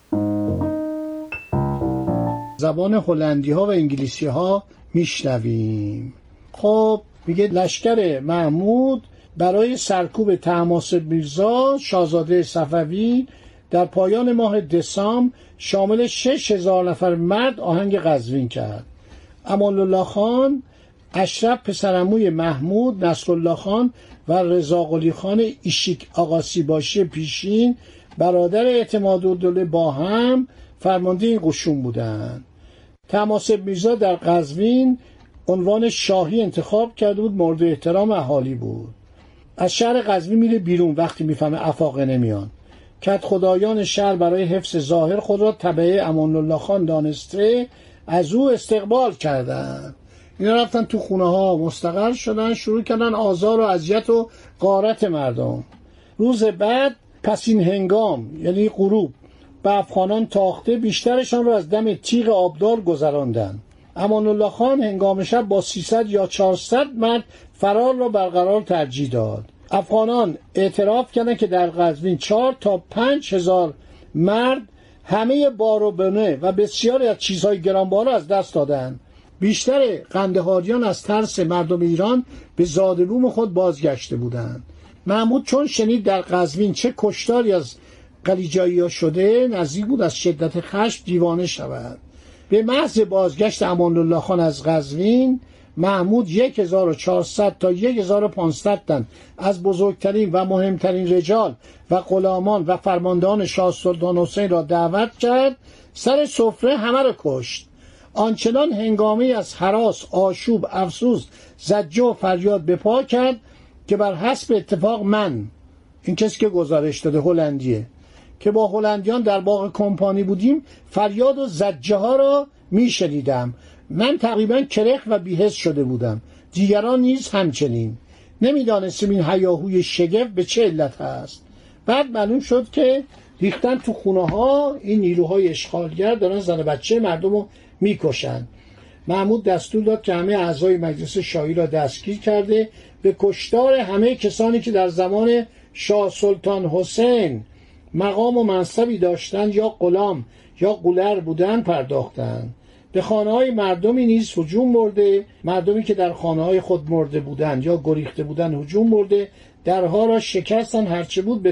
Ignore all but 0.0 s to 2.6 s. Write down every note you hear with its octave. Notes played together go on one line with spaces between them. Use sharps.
G#2
F#1
D#4
E7
C#2
C2
A#1
A5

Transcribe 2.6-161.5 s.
زبان هلندی ها و انگلیسی ها میشنویم. خب میگه لشکر محمود برای سرکوب تماسب میرزا شاهزاده صفوی در پایان ماه دسامبر شامل شش هزار نفر مرد آهنگ قزوین کرد. امان الله خان اشرف پسرموی محمود نصر الله خان و رضا خان ایشیک آقاسی باشی پیشین برادر اعتماد الدوله با هم فرمانده این قشون بودند. تماسب میرزا در قزوین عنوان شاهی انتخاب کرده بود مورد احترام اهالی بود. از شهر قزوین میره بیرون وقتی می‌فهمه افاقه نمیان. کت خدایان شهر برای حفظ ظاهر خود را تبعه امان الله خان دانسته از او استقبال کردند اینا رفتن تو خونه ها مستقر شدن شروع کردن آزار و اذیت و قارت مردم. روز بعد پس این هنگام یعنی غروب به افغانان تاخته بیشترشان را از دم تیغ آبدار گذراندند امان الله خان هنگام شب با 300 یا 400 مرد فرار را برقرار ترجیح داد. افغانان اعتراف کردند که در قزوین 4 تا 5 هزار مرد همه بار و بنه و بسیاری از چیزهای گرانبها از دست دادند. بیشتر قندهاریان از ترس مردم ایران به زادبوم خود بازگشته بودند. محمود چون شنید در قزوین چه کشتاری از قلیجایی ها شده نزدیک بود از شدت خشم دیوانه شود. به محض بازگشت امان الله خان از قزوین محمود 1400 تا 1500 تن از بزرگترین و مهمترین رجال و غلامان و فرماندهان شاه سلطان حسین را دعوت کرد سر سفره همه را کشت. آنچنان هنگامی از حراس آشوب افسوس زجه و فریاد به پا کرد که بر حسب اتفاق من این کسی که گزارش داده هلندیه که با هلندیان در باغ کمپانی بودیم فریاد و زجه ها را می شنیدم من تقریبا کرخ و بیهست شده بودم. دیگران نیز همچنین. نمی‌دانستیم این هیاهوی شگفت به چه علت هست. بعد معلوم شد که ریختن تو خونه ها این نیروهای اشغالگر دارن زن بچه مردم رو می‌کشن. محمود دستور داد که همه اعضای مجلس شاهی را دستگیر کرده به کشتار همه کسانی که در زمان شاه سلطان حسین مقام و منصبی داشتند یا غلام یا قولر بودن پرداختند به خانه های مردمی نیز هجوم برده مردمی که در خانه های خود مرده بودند یا گریخته بودند هجوم برده درها را شکستن هرچه بود به